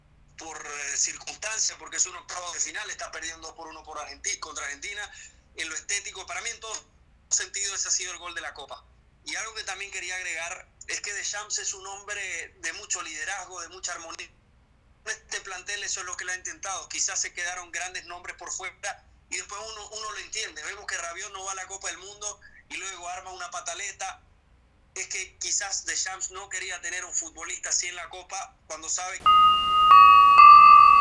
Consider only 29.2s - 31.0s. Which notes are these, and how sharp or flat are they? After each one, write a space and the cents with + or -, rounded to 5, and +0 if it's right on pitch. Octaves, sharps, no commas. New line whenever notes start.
D#6 +5
C#6 +45
D6 +5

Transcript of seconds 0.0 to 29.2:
por eh, circunstancia, porque es un octavo de final, está perdiendo 2 por 1 por Argentina, contra Argentina. En lo estético, para mí en todo sentido ese ha sido el gol de la Copa. Y algo que también quería agregar es que Deschamps es un hombre de mucho liderazgo, de mucha armonía. Este plantel eso es lo que le ha intentado. Quizás se quedaron grandes nombres por fuera y después uno, uno lo entiende. Vemos que Rabiot no va a la Copa del Mundo y luego arma una pataleta. Es que quizás Deschamps no quería tener un futbolista así en la Copa cuando sabe